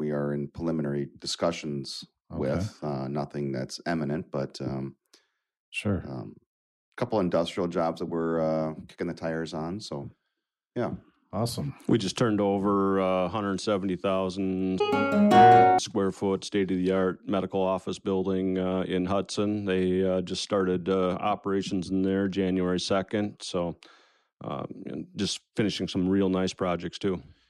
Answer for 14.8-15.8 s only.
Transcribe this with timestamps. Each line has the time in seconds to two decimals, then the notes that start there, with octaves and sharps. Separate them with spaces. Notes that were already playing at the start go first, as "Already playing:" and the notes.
Already playing: G#4
14.92 C#4
15.12 G#3
15.31 A#2 F#4
15.51 C#4